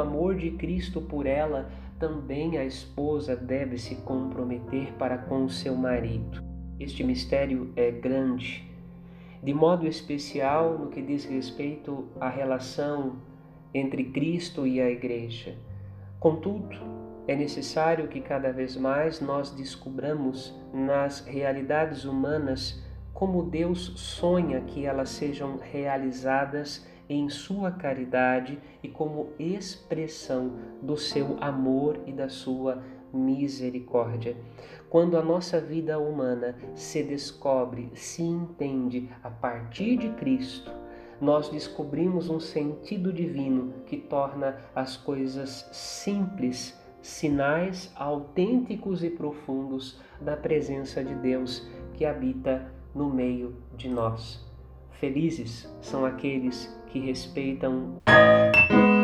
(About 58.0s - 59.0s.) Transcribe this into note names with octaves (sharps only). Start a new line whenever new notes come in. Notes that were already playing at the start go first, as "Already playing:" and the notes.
A1 D#5 G#6
E7
G#3 B3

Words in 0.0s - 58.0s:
amor de Cristo por ela, também a esposa deve se comprometer para com seu marido. Este mistério é grande, de modo especial no que diz respeito à relação entre Cristo e a Igreja. Contudo, é necessário que cada vez mais nós descubramos nas realidades humanas como Deus sonha que elas sejam realizadas em sua caridade e como expressão do seu amor e da sua misericórdia. Quando a nossa vida humana se descobre, se entende a partir de Cristo, nós descobrimos um sentido divino que torna as coisas simples, sinais autênticos e profundos da presença de Deus que habita no meio de nós. Felizes são aqueles que respeitam